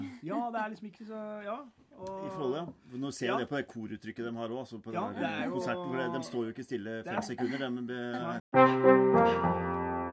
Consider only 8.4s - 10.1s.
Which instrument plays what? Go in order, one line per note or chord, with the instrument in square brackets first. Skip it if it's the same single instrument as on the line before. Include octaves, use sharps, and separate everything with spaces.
[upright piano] C3 [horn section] C4
[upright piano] G3 [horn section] C4
[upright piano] F2 [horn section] A#3
[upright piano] F2